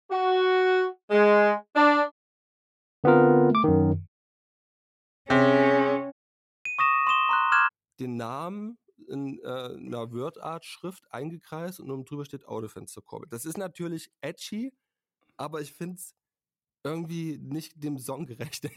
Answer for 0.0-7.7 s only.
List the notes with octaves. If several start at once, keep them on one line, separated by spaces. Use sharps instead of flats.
F#4
G#3
D4
D3 B3 C4 F4 A#4
A3 D6
F#2 D#3
C3 C#4 G#4
D#7
C#6 D#6 A#6 E7
C6 D#6 E7 G7
A#5 C6 F#6
C6 D6 F6 F#6 G#6 E7